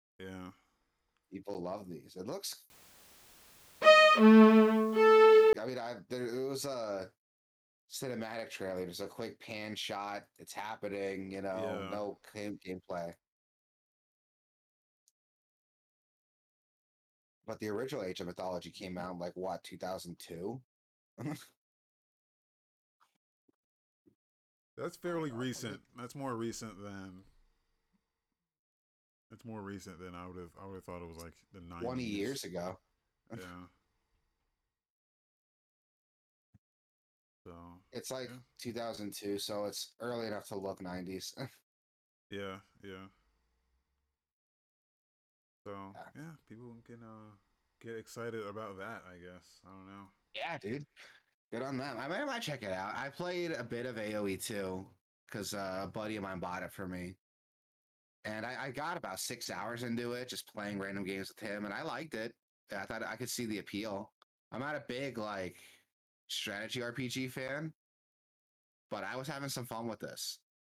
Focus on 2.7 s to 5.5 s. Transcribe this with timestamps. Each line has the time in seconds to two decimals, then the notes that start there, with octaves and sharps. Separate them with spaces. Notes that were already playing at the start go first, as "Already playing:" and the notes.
3.83 D#5
4.21 A3
4.95 A4